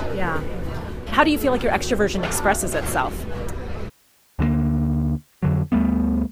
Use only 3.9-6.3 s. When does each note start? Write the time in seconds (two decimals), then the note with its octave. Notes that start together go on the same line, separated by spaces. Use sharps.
4.39 D2 D3 F#3 A#3
5.43 F2 D3 F#3
5.72 D2 G3 A3 B3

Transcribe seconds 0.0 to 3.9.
Yeah. How do you feel like your extroversion expresses itself?